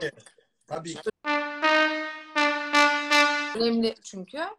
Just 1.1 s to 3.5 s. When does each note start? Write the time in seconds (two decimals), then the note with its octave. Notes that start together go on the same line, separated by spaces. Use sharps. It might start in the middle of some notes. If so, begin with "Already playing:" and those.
1.26 D4
1.63 D#4
2.36 D4
2.73 D4
3.11 D4